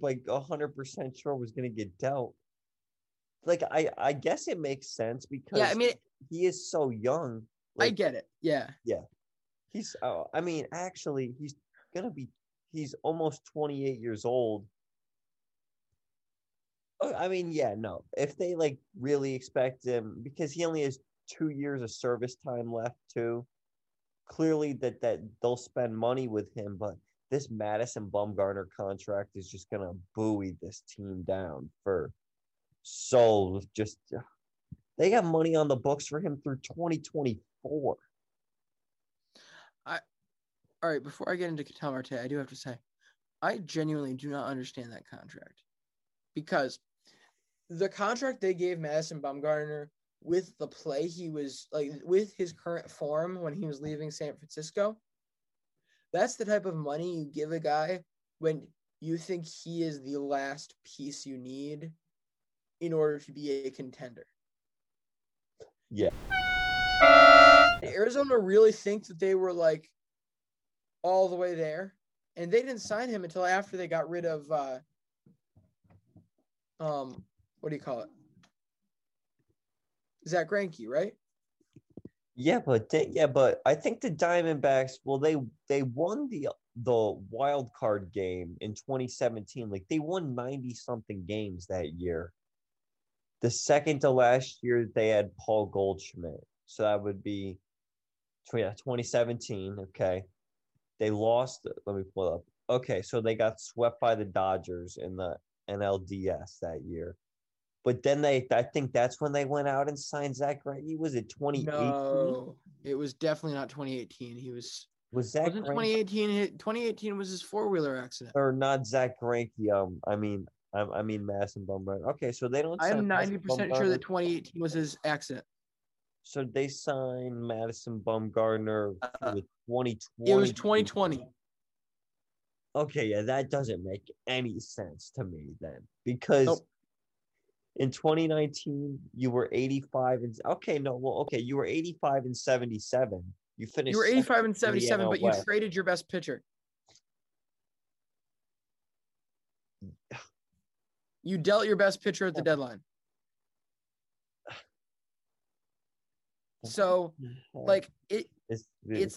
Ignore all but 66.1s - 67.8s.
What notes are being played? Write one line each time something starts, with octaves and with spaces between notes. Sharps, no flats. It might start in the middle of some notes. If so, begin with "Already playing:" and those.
F#5
C#4 D4 E5 F5